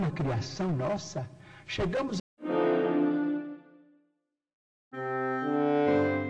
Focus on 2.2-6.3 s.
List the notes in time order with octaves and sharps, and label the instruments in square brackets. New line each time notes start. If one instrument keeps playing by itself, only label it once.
[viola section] D3 E3 F3 C4 D#4
D4
[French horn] C3 [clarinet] C4
[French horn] D3
[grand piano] G2 C4 [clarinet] C5